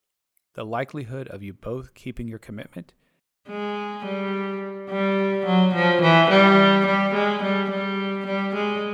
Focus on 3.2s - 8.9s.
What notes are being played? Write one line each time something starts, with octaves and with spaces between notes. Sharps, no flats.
G#3
G3
G3
F#3
F3
E3
G3
G3
G#3
G3
G3
G3
G#3